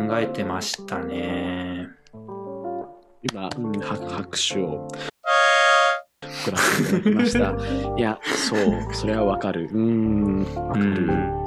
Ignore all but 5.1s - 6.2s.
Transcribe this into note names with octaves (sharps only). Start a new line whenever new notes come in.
C#5 D#5 F5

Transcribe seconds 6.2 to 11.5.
送らせていただきました。いや、そう、それはわかる。うん、わかるうん。